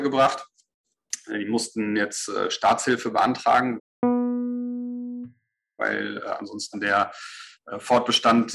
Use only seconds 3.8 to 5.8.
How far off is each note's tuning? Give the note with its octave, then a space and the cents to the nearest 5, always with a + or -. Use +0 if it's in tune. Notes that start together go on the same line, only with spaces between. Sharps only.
B3 -20